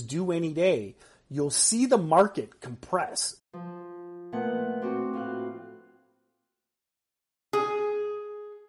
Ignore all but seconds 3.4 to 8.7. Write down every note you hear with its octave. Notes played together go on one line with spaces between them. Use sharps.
F3
A#2 A3 B3 F#5
C4 D4 F#4
A2 F4 F5 F#6
G#4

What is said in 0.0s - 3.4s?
due any day, you'll see the market compress,